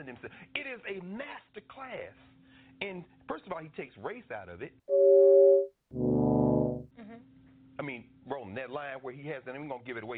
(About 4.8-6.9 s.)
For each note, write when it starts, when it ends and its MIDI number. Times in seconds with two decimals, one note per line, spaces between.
4.91 5.61 67
4.91 5.61 73
5.94 6.81 38
5.94 6.81 47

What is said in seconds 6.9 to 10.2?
Mm-hmm. I mean, rolling that line where he has, and I'm going to give it away,